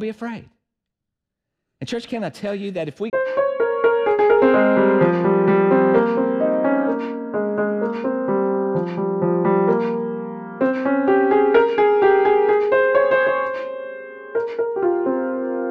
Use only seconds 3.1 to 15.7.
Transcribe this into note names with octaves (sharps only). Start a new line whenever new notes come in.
C5
C#5
A#4
A#4
G#4
G#4
A#4
C4
G#3
G3
F3
G3
G3
C4
A#3
C4
D#4
C#4
A#3
G#3
G#3
A#3
C4
G3
F3
G3
F3
G3
A#3
C4
C#4
G4
G#4
A#4
G#4
G4
G#4
G#4
C5
C#5
C5
C5
A#4
A#4
G4
F4
C4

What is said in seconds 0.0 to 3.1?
be afraid. And, church, can I tell you that if we